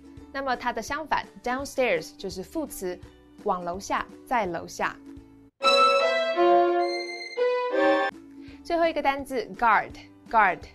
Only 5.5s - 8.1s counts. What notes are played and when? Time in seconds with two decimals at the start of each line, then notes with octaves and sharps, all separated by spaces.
5.64 B3 C#5 E6
6.02 C5 E5
6.31 F4 C#5
6.81 C7
7.38 B4
7.72 D#4 G4 C5 C#5 A6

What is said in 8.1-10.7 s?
最后一个单字 guard，guard